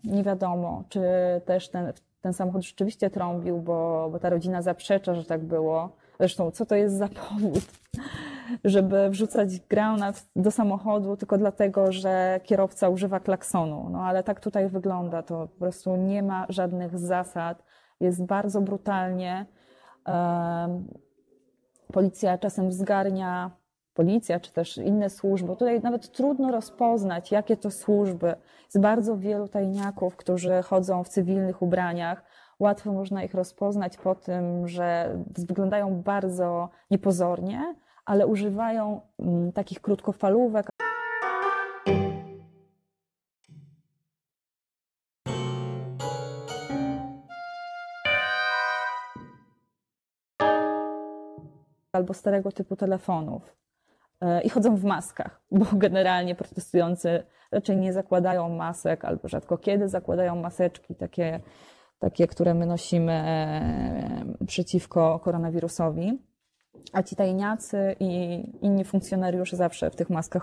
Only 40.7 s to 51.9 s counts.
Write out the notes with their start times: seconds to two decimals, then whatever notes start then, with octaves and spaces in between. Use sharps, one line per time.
40.80 A4 A#4
41.22 A#3 B3 F#4
41.42 F#4
41.87 G2 E3 G3
45.26 C3 F3 F#3 A3 A#3 G4 C#6
46.00 D3 G#4 A#4 B4 C#5
46.48 A#4 D#5 F#5
46.70 D2 C3 C#4 G5
47.29 F5
48.05 C5 D5 D#5 F#5 G5
48.49 B5
50.40 D#4 G#4 D5